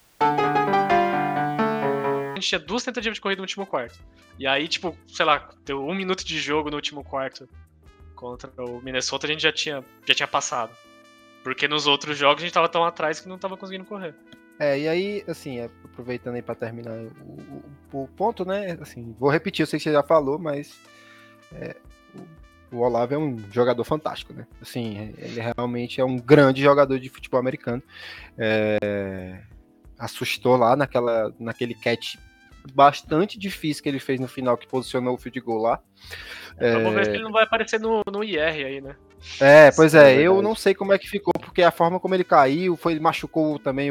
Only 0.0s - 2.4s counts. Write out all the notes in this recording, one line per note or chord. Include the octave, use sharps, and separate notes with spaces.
D3 A4 A5
G#4 G#5
D3
G#4 G#5
G3
G4 G5
G3 F4 F5
D3
D3
A3
C#3
C#3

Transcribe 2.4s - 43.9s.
gente tinha duas tentativas de corrida no último quarto. E aí, tipo, sei lá, deu um minuto de jogo no último quarto contra o Minnesota, a gente já tinha, já tinha passado. Porque nos outros jogos a gente tava tão atrás que não tava conseguindo correr. É, e aí, assim, é, aproveitando aí para terminar o, o, ponto, né? Assim, vou repetir, eu sei que você já falou, mas é, o, Olavo é um jogador fantástico, né? Assim, ele realmente é um grande jogador de futebol americano. É, assustou lá naquela, naquele catch bastante difícil que ele fez no final, que posicionou o field goal lá. É, vamos ver se ele não vai aparecer no, no IR aí, né? É, pois é, é eu não sei como é que ficou, porque a forma como ele caiu, foi, machucou também